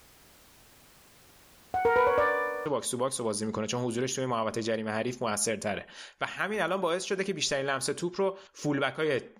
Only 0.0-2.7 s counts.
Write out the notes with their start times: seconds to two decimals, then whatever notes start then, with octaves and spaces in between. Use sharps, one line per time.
1.74 F#5
1.85 A#4
1.96 B4
2.07 C#5
2.18 D5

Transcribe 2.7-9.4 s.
box to box رو بازی می‌کنه چون حضورش توی محوطه جریمه حریف موثرتره. و همین الان باعث شده که بیشترین لمس توپ رو full های